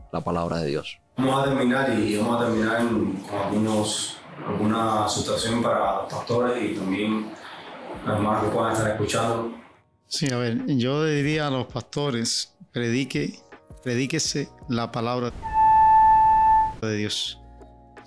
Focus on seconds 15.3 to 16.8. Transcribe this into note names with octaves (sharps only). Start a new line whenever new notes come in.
A5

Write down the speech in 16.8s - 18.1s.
de Dios. O